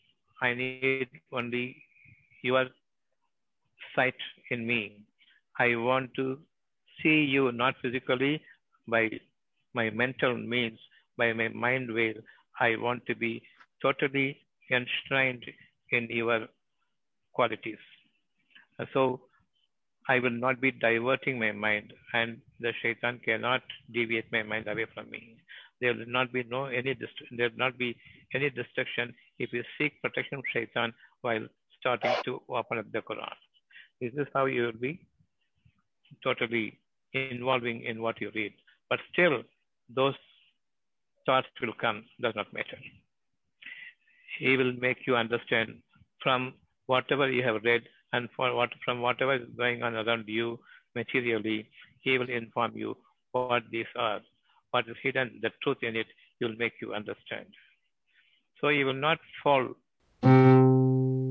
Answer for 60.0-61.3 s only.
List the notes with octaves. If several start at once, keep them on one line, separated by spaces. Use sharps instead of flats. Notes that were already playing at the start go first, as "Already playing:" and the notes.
C3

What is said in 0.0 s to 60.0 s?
I need only your sight in me. I want to see you not physically by my mental means, by my mind veil. I want to be totally enshrined in your qualities. So I will not be diverting my mind, and the shaitan cannot deviate my mind away from me. There will not be no any there will not be any destruction if you seek protection from shaitan while starting to open up the Quran. This is how you will be totally involving in what you read. But still, those thoughts will come, does not matter. He will make you understand from whatever you have read and for what from whatever is going on around you materially, he will inform you what these are, what is hidden, the truth in it, he will make you understand. So you will not fall